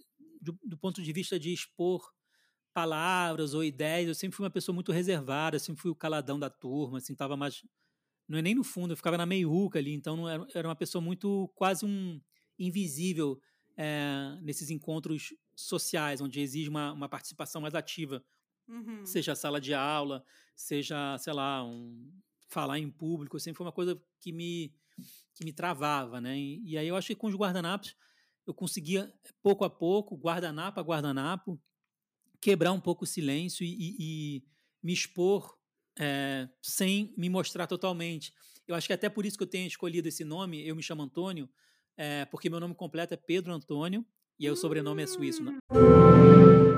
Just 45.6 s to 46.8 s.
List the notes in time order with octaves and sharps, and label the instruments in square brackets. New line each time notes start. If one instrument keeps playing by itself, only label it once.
[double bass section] E2 B2 C4 [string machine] D3 F3 G3 [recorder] A4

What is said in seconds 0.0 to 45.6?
do, do, ponto de vista de expor palavras ou ideias, eu sempre fui uma pessoa muito reservada, sempre fui o caladão da turma, assim, tava mais não é nem no fundo, eu ficava na meiuca ali, então era, era uma pessoa muito quase um invisível é, nesses encontros sociais, onde exige uma, uma participação mais ativa, uhum. seja a sala de aula, seja, sei lá, um, falar em público, sempre foi uma coisa que me que me travava, né? E, e aí eu acho que com os guardanapos eu conseguia, pouco a pouco, guardanapo a guardanapo, quebrar um pouco o silêncio e, e, e me expor é, sem me mostrar totalmente. Eu acho que até por isso que eu tenho escolhido esse nome, eu me chamo Antônio, é, porque meu nome completo é Pedro Antônio, e o sobrenome é suíço, né?